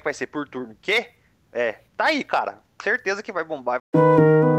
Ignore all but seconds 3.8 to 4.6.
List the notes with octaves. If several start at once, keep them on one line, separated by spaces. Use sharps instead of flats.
D#3 B4
D#3 A#4
B3 B4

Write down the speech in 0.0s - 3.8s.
que vai ser por turno? Quê? É, tá aí, cara. Certeza que vai bombar e